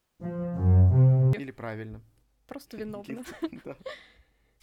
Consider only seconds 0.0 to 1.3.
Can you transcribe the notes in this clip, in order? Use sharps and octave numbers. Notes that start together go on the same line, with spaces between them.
F3
F#2
C3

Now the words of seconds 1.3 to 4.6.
Или правильно. Просто виновна. Да.